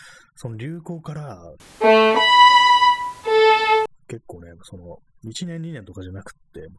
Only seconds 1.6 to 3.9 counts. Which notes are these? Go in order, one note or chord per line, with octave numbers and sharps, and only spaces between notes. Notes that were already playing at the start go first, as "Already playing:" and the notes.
A3
B5
A4